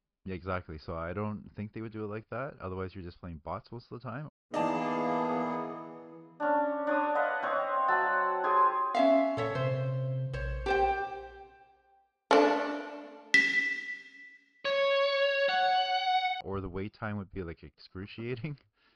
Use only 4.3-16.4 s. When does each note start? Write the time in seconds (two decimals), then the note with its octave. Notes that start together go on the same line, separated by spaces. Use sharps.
4.54 E3 A#3 B3 D#4 G#4 D5 A5
6.40 C#4 D4
6.87 D4 C#5 D#6
7.15 B4 D#5 F5 F#5
7.42 C4 C5 C#5
7.88 F#3 F#5 A5 E6
8.44 G4 G#4 G#5 C6
8.95 C#4 E5 F5
9.37 A#2 A4 C#5 E5
9.55 C3 C5
10.33 A#1 C5 C#5
10.66 G4 C5 G5
12.31 A3 D4
13.34 B6
14.65 C#5
15.49 F#5